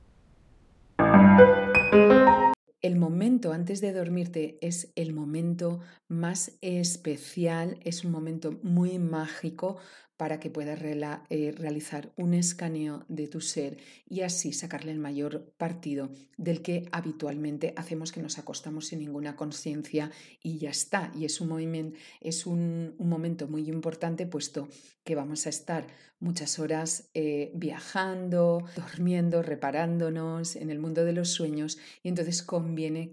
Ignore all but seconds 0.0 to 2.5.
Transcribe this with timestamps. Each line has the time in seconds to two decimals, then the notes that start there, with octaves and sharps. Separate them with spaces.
0.99 A1
1.14 G2
1.38 B4
1.75 D#7
1.92 G#3
2.10 C4
2.27 A#5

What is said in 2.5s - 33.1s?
el momento antes de dormirte es el momento más especial, es un momento muy mágico para que puedas eh, realizar un escaneo de tu ser y así sacarle el mayor partido del que habitualmente hacemos que nos acostamos sin ninguna conciencia y ya está. Y es un, movimiento, es un, momento muy importante puesto que vamos a estar muchas horas eh, viajando, durmiendo, reparándonos en el mundo de los sueños y entonces conviene